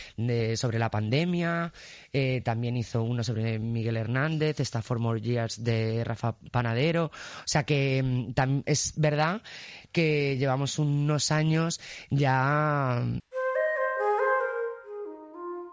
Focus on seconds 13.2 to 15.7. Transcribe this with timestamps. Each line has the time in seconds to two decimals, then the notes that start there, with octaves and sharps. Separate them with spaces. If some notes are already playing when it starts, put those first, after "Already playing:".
13.33 C5
13.55 D#5
13.77 C5
13.98 G#4
14.19 C5
14.41 A#4
14.84 G#4
15.06 D#4
15.34 F4